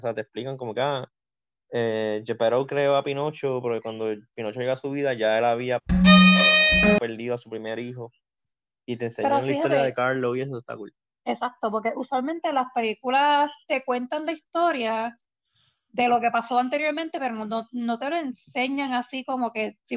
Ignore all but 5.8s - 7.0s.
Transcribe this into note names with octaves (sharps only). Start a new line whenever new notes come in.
F#3
D#5
D#5
F#3
G#3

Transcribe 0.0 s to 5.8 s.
O sea, te explican como que ah, eh, Geppetto creó a Pinocho, porque cuando Pinocho llega a su vida ya él había